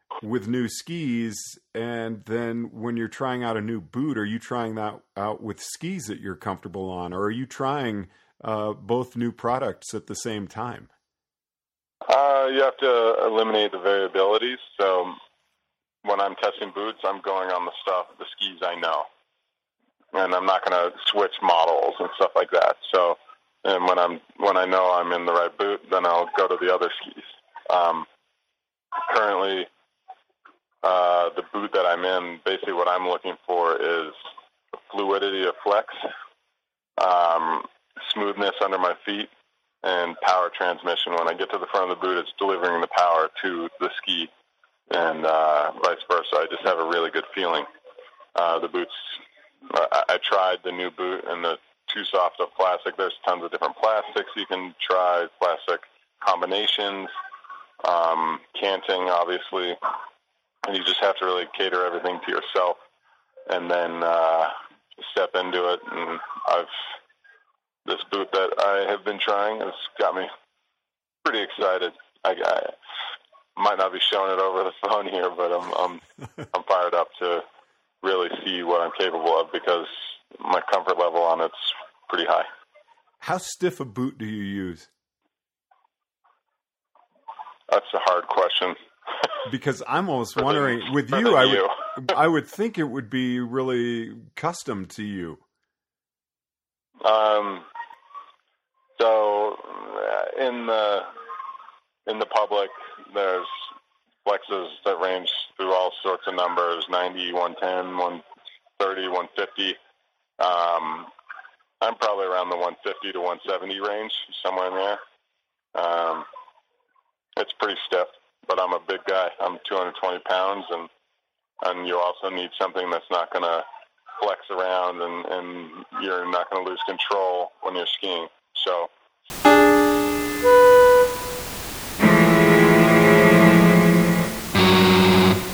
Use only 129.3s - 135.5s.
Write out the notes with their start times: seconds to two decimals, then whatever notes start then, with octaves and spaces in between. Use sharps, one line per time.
129.45 D4 G#4
130.44 B4
131.99 A2 E3 F3 G#3
134.55 G2 F#3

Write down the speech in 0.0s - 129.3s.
with new skis and then when you're trying out a new boot are you trying that out with skis that you're comfortable on or are you trying uh, both new products at the same time uh, you have to eliminate the variabilities so when I'm testing boots, I'm going on the stuff, the skis I know, and I'm not going to switch models and stuff like that. So, and when I'm when I know I'm in the right boot, then I'll go to the other skis. Um, currently, uh, the boot that I'm in, basically what I'm looking for is fluidity of flex, um, smoothness under my feet, and power transmission. When I get to the front of the boot, it's delivering the power to the ski, and uh, vice versa. I just have a really good feeling. Uh, the boots, I, I tried the new boot and the too soft of plastic. There's tons of different plastics you can try, plastic combinations, um, canting, obviously, and you just have to really cater everything to yourself, and then uh, step into it. And I've this boot that I have been trying has got me pretty excited. I, I might not be showing it over the phone here, but I'm I'm I'm fired up to really see what I'm capable of because my comfort level on it's pretty high. How stiff a boot do you use? That's a hard question. Because I'm almost wondering with you, I would I would think it would be really custom to you. Um. So uh, in the in the public, there's flexes that range through all sorts of numbers 90, 110, 130, 150. Um, I'm probably around the 150 to 170 range, somewhere in there. Um, it's pretty stiff, but I'm a big guy. I'm 220 pounds, and and you also need something that's not going to flex around, and and you're not going to lose control when you're skiing. So